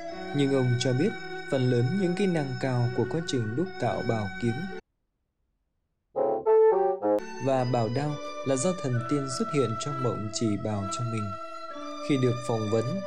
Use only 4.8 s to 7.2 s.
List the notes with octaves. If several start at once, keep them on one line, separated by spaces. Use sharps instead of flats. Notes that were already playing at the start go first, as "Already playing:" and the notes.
D2 A2 C#3 C4
A4
F#3 G4
G#2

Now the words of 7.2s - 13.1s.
và bảo đao là do thần tiên xuất hiện trong mộng chỉ bảo cho mình. Khi được phỏng vấn,